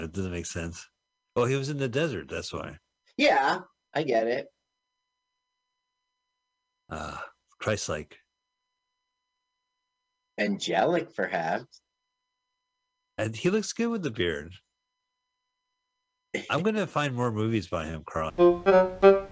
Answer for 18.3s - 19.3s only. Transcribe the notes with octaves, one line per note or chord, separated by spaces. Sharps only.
F3
G3
F#3
G3